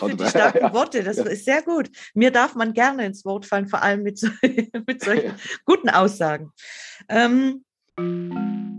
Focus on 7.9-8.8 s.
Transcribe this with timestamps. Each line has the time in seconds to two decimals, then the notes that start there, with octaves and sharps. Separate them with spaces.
7.98 F3 F4
8.31 G#3 C4